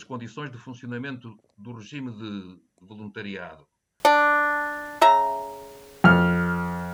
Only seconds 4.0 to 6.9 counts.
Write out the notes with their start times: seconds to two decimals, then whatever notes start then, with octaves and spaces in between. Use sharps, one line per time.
4.05 D4
5.01 C#3 E5 A#5
6.04 F2 F6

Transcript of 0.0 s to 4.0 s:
condições de funcionamento do regime de voluntariado,